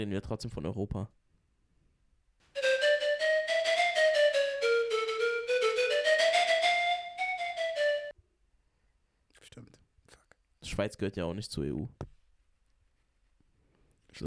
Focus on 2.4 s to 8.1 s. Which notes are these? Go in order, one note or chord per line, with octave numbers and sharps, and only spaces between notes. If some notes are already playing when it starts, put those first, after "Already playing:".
C#5
C5
D5
D5
D#5
E5
E5
F5
D#5
D5
C#5
A#4
A4
A4
A#4
B4
A4
B4
D5
D#5
E5
F5
E5
F5
F#5
F5
E5
D5